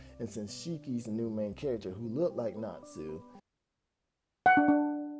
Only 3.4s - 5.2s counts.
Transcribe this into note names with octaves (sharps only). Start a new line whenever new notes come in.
F#5
D4
D4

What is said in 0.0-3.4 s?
And since Shiki's a new main character who looked like Natsu,